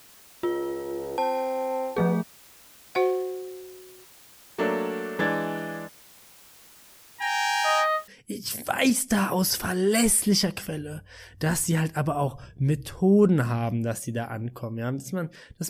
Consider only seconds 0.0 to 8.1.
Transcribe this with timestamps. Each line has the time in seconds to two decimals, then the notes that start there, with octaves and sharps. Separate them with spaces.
0.43 C#2 F4
1.18 C4 A5
1.96 F3 A3 B3 G#4
2.95 F#4 C5 F#5
4.58 F#3 A3 A#3 D4
5.19 E3 G#3 D4 G#6 A6
7.19 G5 G#5 A#5
7.65 D#5